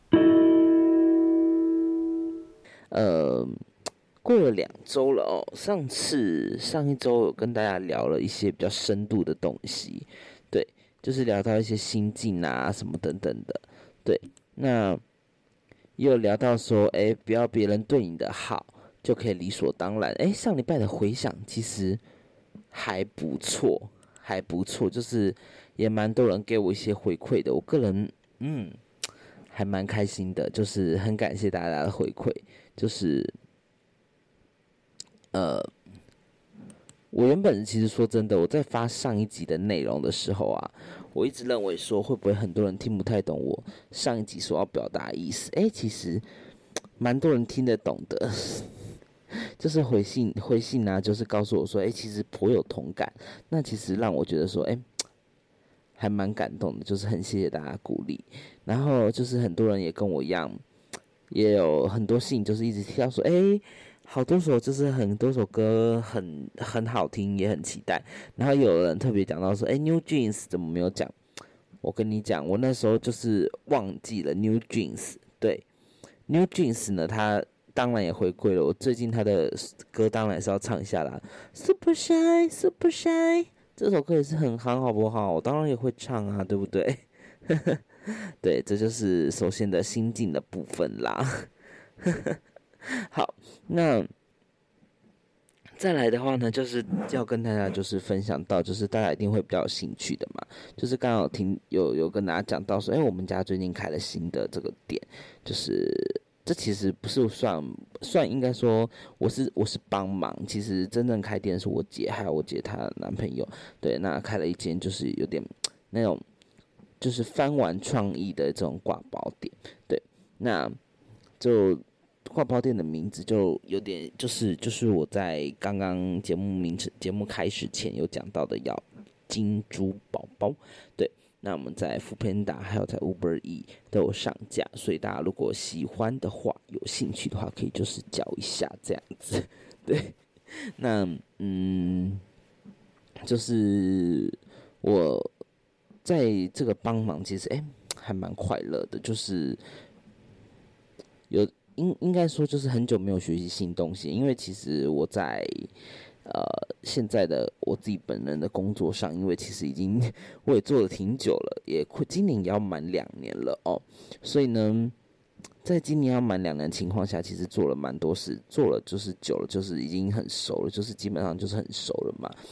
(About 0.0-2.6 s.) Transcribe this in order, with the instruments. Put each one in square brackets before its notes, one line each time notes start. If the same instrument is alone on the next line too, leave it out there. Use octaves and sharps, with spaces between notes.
[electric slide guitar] E4 F#4 A4 D#5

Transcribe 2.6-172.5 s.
呃，过了两周了哦。上次上一周有跟大家聊了一些比较深度的东西，对，就是聊到一些心境啊什么等等的。对，那又聊到说，哎，不要别人对你的好就可以理所当然。哎，上礼拜的回响其实还不错。还不错，就是也蛮多人给我一些回馈的。我个人嗯，还蛮开心的，就是很感谢大家的回馈。就是呃，我原本其实说真的，我在发上一集的内容的时候啊，我一直认为说会不会很多人听不太懂我上一集所要表达意思？哎，其实蛮多人听得懂的。就是回信回信啊，就是告诉我说，哎，其实颇有同感。那其实让我觉得说，哎，还蛮感动的。就是很谢谢大家鼓励。然后就是很多人也跟我一样，也有很多信，就是一直提到说，哎，好多首就是很多首歌很很好听，也很期待。然后有人特别讲到说，哎，New Jeans 怎么没有讲？我跟你讲，我那时候就是忘记了 New Jeans。对，New Jeans 呢，它。当然也回归了。我最近他的歌当然是要唱一下啦。Super shy, super shy，这首歌也是很夯，好不好？我当然也会唱啊，对不对？对，这就是首先的心境的部分啦。好，那再来的话呢，就是要跟大家就是分享到，就是大家一定会比较有兴趣的嘛。就是刚好听有有跟大家讲到说，哎，我们家最近开了新的这个店，就是。这其实不是算算，应该说我是我是帮忙。其实真正开店是我姐，还有我姐她男朋友。对，那开了一间就是有点那种，就是翻玩创意的这种挂包店。对，那就挂包店的名字就有点，就是就是我在刚刚节目名称节目开始前有讲到的，要金珠宝宝。对。那我们在 f o o Panda 还有在 Uber E 都有上架，所以大家如果喜欢的话，有兴趣的话，可以就是叫一下这样子。对，那嗯，就是我在这个帮忙，其实哎，还蛮快乐的，就是有应应该说就是很久没有学习新东西，因为其实我在。呃，现在的我自己本人的工作上，因为其实已经我也做了挺久了，也快今年也要满两年了哦，所以呢，在今年要满两年情况下，其实做了蛮多事，做了就是久了，就是已经很熟了，就是基本上就是很熟了嘛。